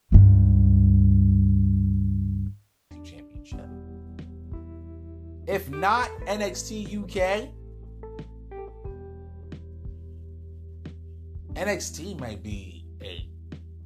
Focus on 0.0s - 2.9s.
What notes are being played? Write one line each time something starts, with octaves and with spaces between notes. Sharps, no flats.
C#2 G2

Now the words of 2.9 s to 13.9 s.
Team Championship. If not NXT UK, NXT might be a